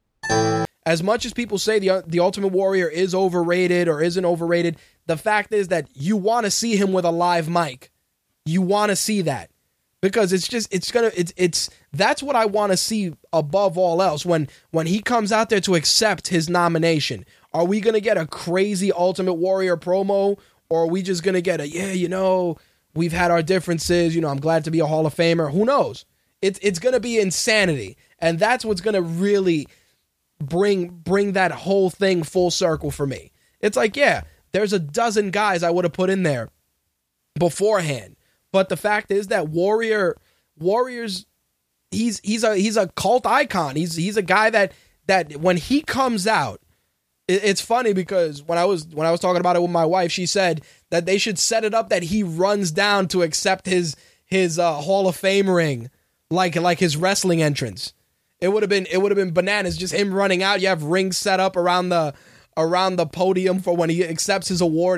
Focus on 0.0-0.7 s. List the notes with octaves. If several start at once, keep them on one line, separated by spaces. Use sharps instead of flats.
A5
A2 E3 G5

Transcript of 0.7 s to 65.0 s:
as much as people say the the Ultimate Warrior is overrated or isn't overrated, the fact is that you want to see him with a live mic. You want to see that because it's just it's gonna it's it's that's what I want to see above all else when when he comes out there to accept his nomination. Are we gonna get a crazy Ultimate Warrior promo, or are we just gonna get a yeah, you know, we've had our differences. You know, I'm glad to be a Hall of Famer. Who knows? It's it's gonna be insanity, and that's what's gonna really bring bring that whole thing full circle for me. It's like yeah, there's a dozen guys I would have put in there beforehand but the fact is that Warrior Warriors he's he's a he's a cult icon. He's he's a guy that that when he comes out it, it's funny because when I was when I was talking about it with my wife, she said that they should set it up that he runs down to accept his his uh, Hall of Fame ring like like his wrestling entrance. It would have been it would have been bananas just him running out. You have rings set up around the around the podium for when he accepts his award.